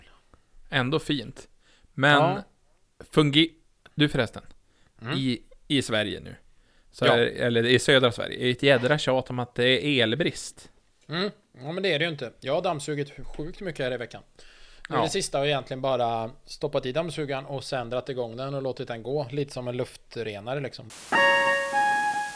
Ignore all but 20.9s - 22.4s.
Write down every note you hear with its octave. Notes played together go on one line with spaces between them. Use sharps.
C#5 A#5
G#5